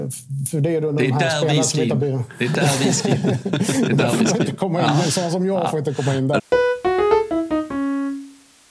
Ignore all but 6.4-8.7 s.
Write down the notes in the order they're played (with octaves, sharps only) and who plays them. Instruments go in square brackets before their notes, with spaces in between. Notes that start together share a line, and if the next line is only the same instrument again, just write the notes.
[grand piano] B4
F#4
G#4
A4
E4
D#4
C#4